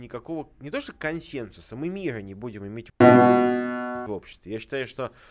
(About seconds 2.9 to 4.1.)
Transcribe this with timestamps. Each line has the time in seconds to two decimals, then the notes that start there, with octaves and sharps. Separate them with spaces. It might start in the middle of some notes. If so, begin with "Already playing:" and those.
3.00 B2